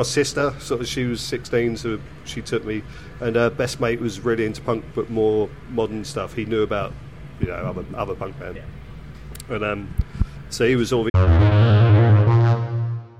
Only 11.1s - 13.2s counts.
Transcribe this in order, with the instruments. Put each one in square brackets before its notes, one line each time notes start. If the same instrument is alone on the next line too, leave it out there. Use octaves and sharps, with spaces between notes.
[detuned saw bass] F#2
E2
G#2
G#2
A#2
G#2
A#2
G#2
A#2
G#2
A#2